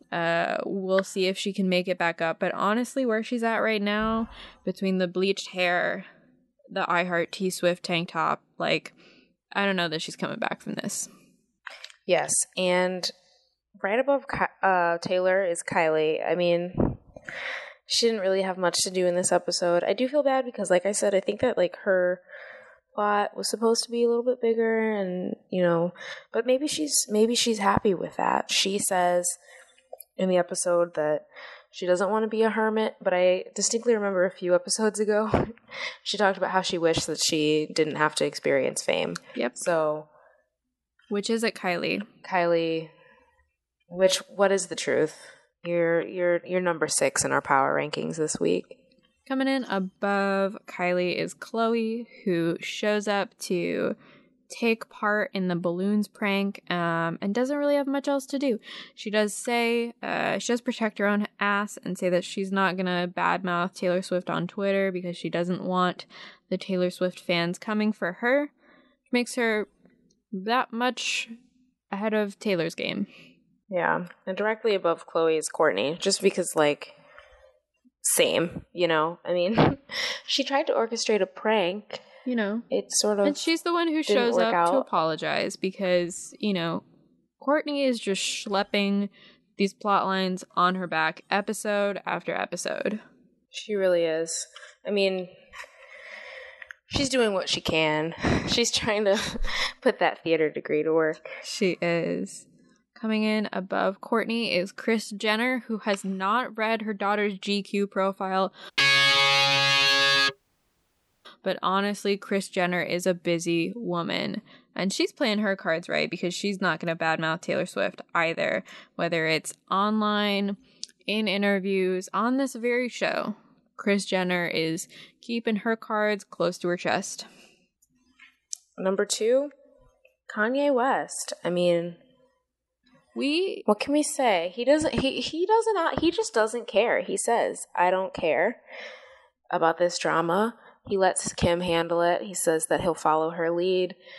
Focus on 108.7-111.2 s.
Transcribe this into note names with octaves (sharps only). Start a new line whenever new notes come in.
G#4 C#5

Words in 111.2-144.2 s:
but honestly, Kris Jenner is a busy woman. And she's playing her cards right because she's not going to badmouth Taylor Swift either, whether it's online, in interviews, on this very show. Kris Jenner is keeping her cards close to her chest. Number two, Kanye West. I mean, We what can we say? He doesn't. He he doesn't. He just doesn't care. He says, "I don't care about this drama." He lets Kim handle it. He says that he'll follow her lead.